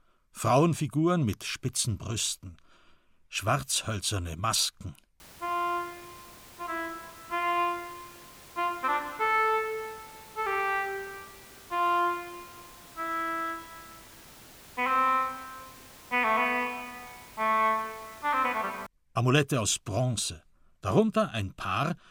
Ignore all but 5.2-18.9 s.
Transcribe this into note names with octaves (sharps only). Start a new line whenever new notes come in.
F4
F4
E4
F4
F4
C4
D4
A4
A4
G4
F4
E4
B3
C4
B3
A3
B3
A3
D4
C4
B3
A3
G3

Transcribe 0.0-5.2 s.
Frauenfiguren mit spitzen Brüsten, schwarzhölzerne Masken,